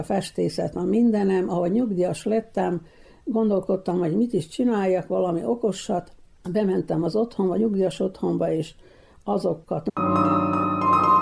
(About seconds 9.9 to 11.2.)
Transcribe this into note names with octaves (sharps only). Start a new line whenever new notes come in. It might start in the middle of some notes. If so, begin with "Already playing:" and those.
G2 D#3 F#3 D#6
C6
D#6
E6
D#6
C6
D#6
C6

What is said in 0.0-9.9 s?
festészet a mindenem. Ahogy nyugdíjas lettem, gondolkodtam, hogy mit is csináljak, valami okosat. Bementem az otthonba, nyugdíjas otthonba, és azokat